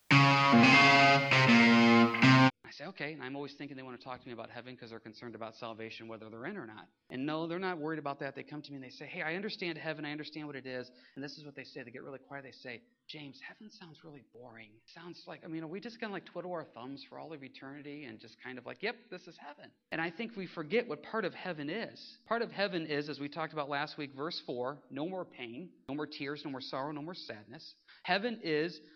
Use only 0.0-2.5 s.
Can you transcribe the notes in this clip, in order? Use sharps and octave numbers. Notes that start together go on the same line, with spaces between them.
C#3
A#2
C3
C#3
C3
A#2
C3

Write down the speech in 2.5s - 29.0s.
I say, okay. And I'm always thinking they want to talk to me about heaven because they're concerned about salvation, whether they're in or not. And no, they're not worried about that. They come to me and they say, hey, I understand heaven. I understand what it is. And this is what they say. They get really quiet. They say, James, heaven sounds really boring. Sounds like, I mean, are we just going to like twiddle our thumbs for all of eternity and just kind of like, yep, this is heaven? And I think we forget what part of heaven is. Part of heaven is, as we talked about last week, verse 4, no more pain, no more tears, no more sorrow, no more sadness. Heaven is,